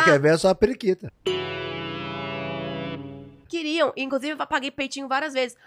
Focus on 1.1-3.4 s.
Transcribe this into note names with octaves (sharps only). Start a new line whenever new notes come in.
G2 C#3 E3 F#4